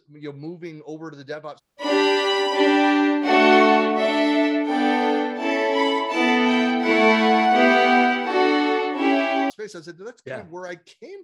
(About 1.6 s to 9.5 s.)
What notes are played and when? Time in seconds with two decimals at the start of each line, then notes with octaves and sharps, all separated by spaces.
1.80 D4 G4 B5
2.52 D4 G4
3.23 A3 D4 F#4 A4 F#5
3.95 D4 A4 E5
4.67 B3 D4 A4 G5
5.38 C#4 E4 A4 A5
5.74 B5
6.09 B3 E4 A4 A5
6.45 G5
6.81 A3 E4 A4 F#5
7.52 B3 E4 G4
8.24 D4 F#4 A4
8.95 C#4 E4 G4 E5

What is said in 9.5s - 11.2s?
space. I said that's kind Yeah. of where I came